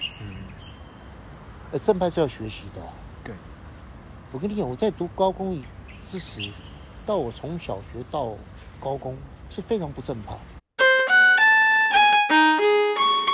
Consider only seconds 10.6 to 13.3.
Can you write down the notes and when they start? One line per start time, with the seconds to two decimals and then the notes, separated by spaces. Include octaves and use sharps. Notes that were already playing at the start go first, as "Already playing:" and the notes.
10.79 C5
11.09 F#5
11.39 A5
11.92 G#5
12.29 D#4
12.60 G#4
12.98 C#6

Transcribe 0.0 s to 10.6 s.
嗯哎，正派是要学习的、哦。对我跟你讲，我在读高工之时，到我从小学到高工是非常不正派，